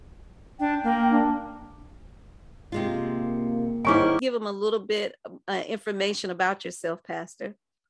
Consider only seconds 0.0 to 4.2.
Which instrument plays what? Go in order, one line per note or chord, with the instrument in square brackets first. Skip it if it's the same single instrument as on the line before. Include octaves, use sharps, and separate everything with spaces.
[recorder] D4 [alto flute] G5
[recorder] A#3
[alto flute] D4
[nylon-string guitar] C3 G#3 F4 [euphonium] A#3
[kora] G#2 C#4 D#4 [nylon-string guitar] D#3 E4 [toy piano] G#5 C#6 D6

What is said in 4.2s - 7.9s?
give them a little bit uh, information about yourself, Pastor?